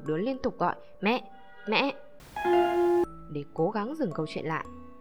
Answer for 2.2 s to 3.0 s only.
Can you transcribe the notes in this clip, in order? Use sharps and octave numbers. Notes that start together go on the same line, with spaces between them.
G#5
F4
F5